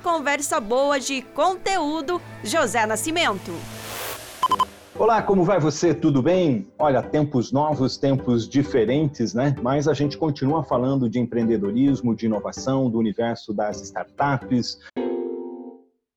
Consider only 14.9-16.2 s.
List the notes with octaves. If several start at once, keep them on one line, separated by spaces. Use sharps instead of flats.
B3 C4 F4 G4 A4 A#4